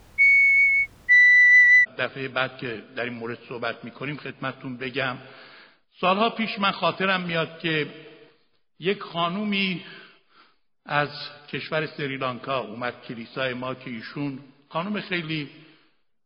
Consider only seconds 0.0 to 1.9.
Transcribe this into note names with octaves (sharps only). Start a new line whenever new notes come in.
C#7
B6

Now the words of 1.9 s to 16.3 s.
دفعه بعد که در این مورد صحبت می‌کنیم خدمتتون بگم. سالها پیش من خاطرم میاد که یک خانومی از کشور سریلانکا اومد کلیسای ما که ایشون خانم خیلی